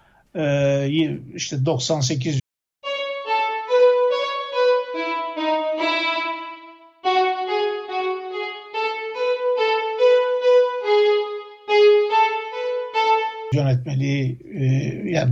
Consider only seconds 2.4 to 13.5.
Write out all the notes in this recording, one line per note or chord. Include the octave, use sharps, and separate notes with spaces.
C#5
A4
B4
C#5
B4
E4
D#4
E4
F#4
G#4
F#4
G#4
A4
B4
A4
B4
B4
G#4
G#4
A4
B4
A4